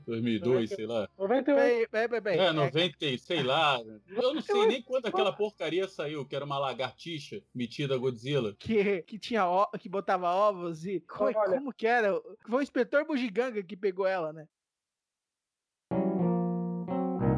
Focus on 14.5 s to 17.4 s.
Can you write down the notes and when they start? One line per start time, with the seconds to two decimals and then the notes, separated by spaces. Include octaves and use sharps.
15.91 E3 F#3 G3 C#4
16.19 F3 A#3
16.88 F#3 C4
17.19 C2 A#2 D#3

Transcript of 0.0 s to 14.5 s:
2002, sei lá. 98. Peraí, peraí, peraí. peraí. É, 90, e sei lá. Eu não sei nem quando aquela porcaria saiu, que era uma lagartixa metida Godzilla. Que, que tinha que botava ovos e. É, Olha, como que era? Foi o inspetor Bugiganga que pegou ela, né?